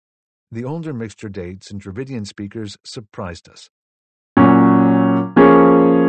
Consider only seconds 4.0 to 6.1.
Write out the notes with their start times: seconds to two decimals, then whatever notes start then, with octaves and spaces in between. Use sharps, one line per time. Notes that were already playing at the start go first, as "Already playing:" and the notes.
4.37 A#2 F#3 C#4
5.36 F3 A#3 C#4 G#4 C#5